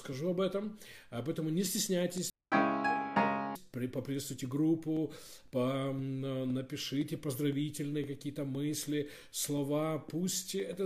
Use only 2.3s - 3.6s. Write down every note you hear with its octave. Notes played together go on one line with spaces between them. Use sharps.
C#3 G#3 C#4 E4 G5
G#5
C#3 G#3 C#4 A#5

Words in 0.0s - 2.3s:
скажу об этом. Поэтому не стесняйтесь,